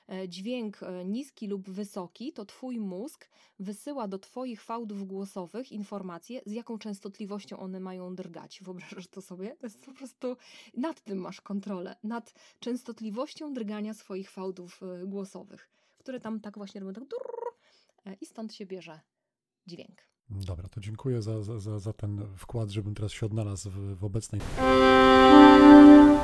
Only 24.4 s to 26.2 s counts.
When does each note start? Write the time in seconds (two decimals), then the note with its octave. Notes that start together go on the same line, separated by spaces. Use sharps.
24.60 C4 G4
25.28 D4